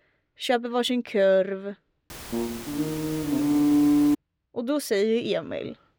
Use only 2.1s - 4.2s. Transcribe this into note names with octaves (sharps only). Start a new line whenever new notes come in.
A#2
D3
D#3
D3
C3
D3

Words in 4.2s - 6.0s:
Och då säger Emil